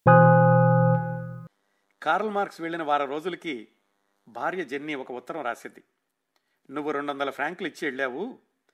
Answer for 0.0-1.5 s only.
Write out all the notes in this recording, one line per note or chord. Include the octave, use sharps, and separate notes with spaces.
B2 E3 C5 G#5 D#6 F#6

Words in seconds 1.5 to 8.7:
కార్ల్ మార్క్స్ వెళ్ళిన వారం రోజులకి భార్య జెన్నీ ఒక ఉత్తరం రాసింది నువ్వు రెండు వందల ఫ్రాంకులు ఇచ్చి వెళ్ళావు.